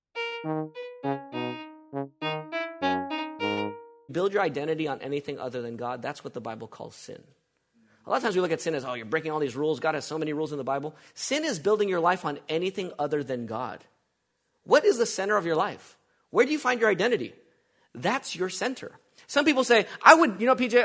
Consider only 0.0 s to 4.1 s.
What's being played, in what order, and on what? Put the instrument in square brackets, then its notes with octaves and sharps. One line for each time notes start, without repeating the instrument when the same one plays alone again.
[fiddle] A#4
[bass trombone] D#3
[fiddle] B4
[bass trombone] C#3 [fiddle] C#4
[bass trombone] B2 [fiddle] D#4
[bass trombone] C#3
[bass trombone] D#3 [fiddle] D#4
[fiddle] E4
[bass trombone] F#2 [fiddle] C#4
[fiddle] D#4
[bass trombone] G#2 [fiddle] A#4